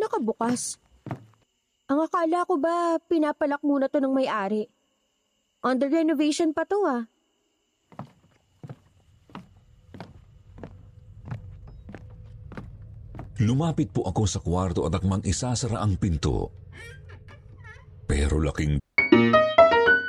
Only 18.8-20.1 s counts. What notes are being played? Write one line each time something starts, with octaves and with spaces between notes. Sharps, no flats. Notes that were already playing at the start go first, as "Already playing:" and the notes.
C#7
A#2
D#5
E5
A#4
F#6